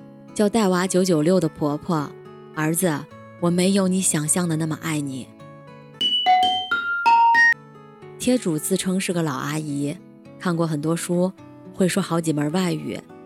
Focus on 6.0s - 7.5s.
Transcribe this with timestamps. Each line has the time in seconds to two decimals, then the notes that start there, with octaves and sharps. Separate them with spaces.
6.01 F#7
6.26 F#5
6.43 G7
6.71 F6
7.06 A#5
7.35 A#6